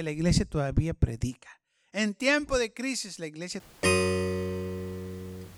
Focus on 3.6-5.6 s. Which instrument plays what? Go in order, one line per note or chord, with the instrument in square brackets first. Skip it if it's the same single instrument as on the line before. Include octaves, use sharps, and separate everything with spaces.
[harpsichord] F#2 A#5 C6 D#6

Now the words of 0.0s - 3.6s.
la iglesia todavía predica. En tiempo de crisis la iglesia